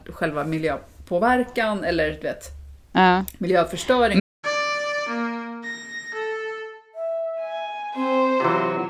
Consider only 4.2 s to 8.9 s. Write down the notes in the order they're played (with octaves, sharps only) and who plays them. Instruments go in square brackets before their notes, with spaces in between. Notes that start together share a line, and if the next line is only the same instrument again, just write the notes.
[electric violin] D5
A#3
A#6
A4
[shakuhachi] E5
[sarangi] G#5
[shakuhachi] C4 [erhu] C5
[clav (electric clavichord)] C3 E3 [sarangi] F#3 [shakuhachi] F4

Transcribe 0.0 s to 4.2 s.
själva miljöpåverkan eller du vet, ja. miljöförstöring.